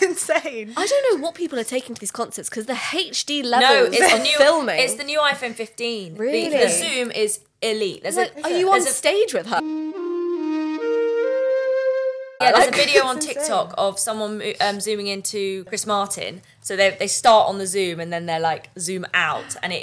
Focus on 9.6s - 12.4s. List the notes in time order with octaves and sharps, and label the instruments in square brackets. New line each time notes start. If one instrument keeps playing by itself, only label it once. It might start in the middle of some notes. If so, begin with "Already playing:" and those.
Already playing: [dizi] D#4
G4
F4
D#4
A#4
C5